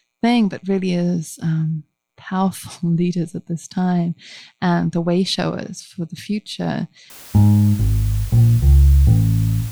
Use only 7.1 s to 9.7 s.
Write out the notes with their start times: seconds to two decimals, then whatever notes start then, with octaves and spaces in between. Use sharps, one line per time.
7.35 G#2
7.79 G#1
8.32 A#1
8.62 C#2
9.07 A1